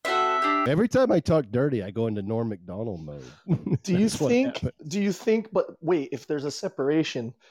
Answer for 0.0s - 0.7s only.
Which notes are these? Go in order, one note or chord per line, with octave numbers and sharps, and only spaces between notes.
C4 F#4 A4 E5
D4 G4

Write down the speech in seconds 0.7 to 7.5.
Every time I talk dirty, I go into Norm Macdonald mode. do you think? Do you think? But wait, if there's a separation,